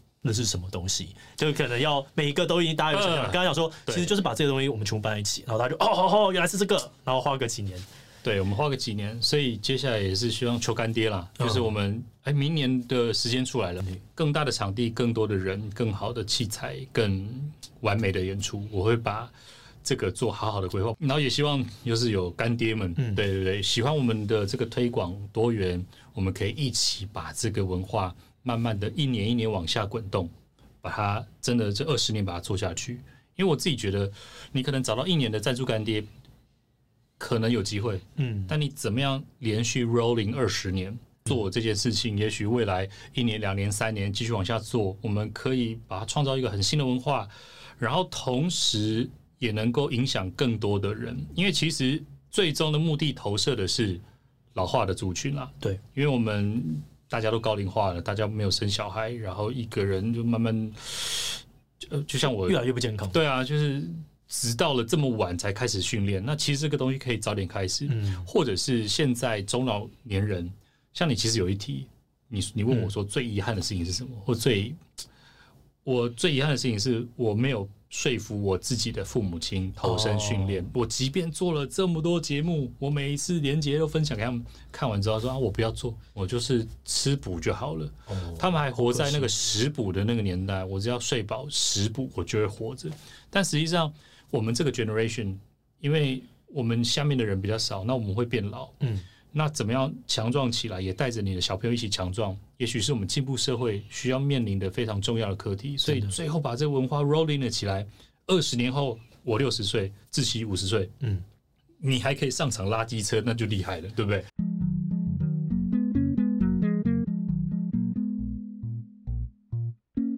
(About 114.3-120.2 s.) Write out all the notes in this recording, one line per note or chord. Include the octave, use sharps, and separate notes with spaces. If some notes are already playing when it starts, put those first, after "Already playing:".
F3 G#3
F1 D#3 F#3
F3 G#3
F2 C#3
D#3 F#3
F1 F#3 A#3
G#3 B3
F2 C#3 A#3 C#4
G#3 B3
F1 F#3 A#3
F3 G#3
F2 C#3 F#3 A#3
F3 G#3
A#1 D#3 F#3
F3 G#3
A#2 F#3 A#3
G#3 B3
A#1
A#2
A#1
A#2
A#3 C#4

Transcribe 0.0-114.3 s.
那是什么东西？就可能要每一个都已经大家有想象。刚刚讲说，其实就是把这些东西我们全部搬在一起，然后他就哦哦哦，原来是这个，然后花个几年。对，我们花个几年，所以接下来也是希望求干爹啦，就是我们哎，明年的时间出来了，更大的场地，更多的人，更好的器材，更完美的演出，我会把这个做好好的规划，然后也希望就是有干爹们，对对对，喜欢我们的这个推广多元，我们可以一起把这个文化慢慢的一年一年往下滚动，把它真的这二十年把它做下去，因为我自己觉得，你可能找到一年的赞助干爹。可能有机会，嗯，但你怎么样连续 rolling 二十年做这件事情？也许未来一年、两年、三年继续往下做，我们可以把它创造一个很新的文化，然后同时也能够影响更多的人。因为其实最终的目的投射的是老化的族群啦，对，因为我们大家都高龄化了，大家没有生小孩，然后一个人就慢慢，呃，就像我越来越不健康，对啊，就是。直到了这么晚才开始训练，那其实这个东西可以早点开始，嗯，或者是现在中老年人，像你，其实有一题，你你问我说最遗憾的事情是什么？嗯、或最我最遗憾的事情是我没有说服我自己的父母亲投身训练。哦、我即便做了这么多节目，我每一次连结都分享给他们，看完之后说啊，我不要做，我就是吃补就好了。哦、他们还活在那个食补的那个年代，我只要睡饱食补，我就会活着。但实际上。我们这个 generation，因为我们下面的人比较少，那我们会变老。嗯，那怎么样强壮起来，也带着你的小朋友一起强壮，也许是我们进步社会需要面临的非常重要的课题。所以最后把这个文化 rolling 了起来。二十年后，我六十岁，志祺五十岁，嗯，你还可以上场拉机车，那就厉害了，对不对？